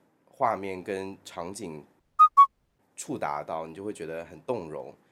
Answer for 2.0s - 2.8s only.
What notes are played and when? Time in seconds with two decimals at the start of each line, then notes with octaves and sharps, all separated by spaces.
2.19 D#6
2.37 C#6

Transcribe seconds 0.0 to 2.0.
画面跟场景